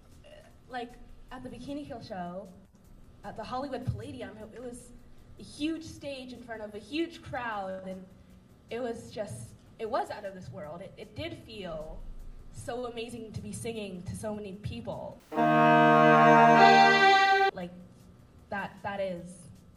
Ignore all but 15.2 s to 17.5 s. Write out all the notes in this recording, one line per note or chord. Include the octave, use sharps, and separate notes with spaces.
D#3 A#3
G4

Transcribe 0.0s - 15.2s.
like at the Bikini Kill show at the Hollywood Palladium it was a huge stage in front of a huge crowd and it was just it was out of this world. It, it did feel so amazing to be singing to so many people.